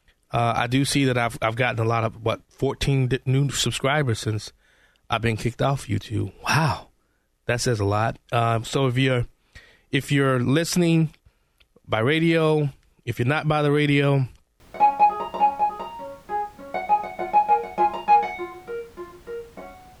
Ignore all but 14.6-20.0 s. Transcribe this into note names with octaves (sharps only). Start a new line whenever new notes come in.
F#5
C#4 G#5
G#5
G#4
A#5
A#5
C#4 G#5
G#5
G#4
A#5
C#4
G#4
C#4
F#5
G#4 G#5
F#5
F4 F#5
G#5
A#4 G#5
F#5
F4 G#5
A#5
A#4 G#5
F#5
F4
A#4
F4
A#4
C#4 F#5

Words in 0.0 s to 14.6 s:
Uh, I do see that I've I've gotten a lot of what 14 di- new subscribers since I've been kicked off YouTube. Wow, that says a lot. Um, so if you're if you're listening by radio, if you're not by the radio,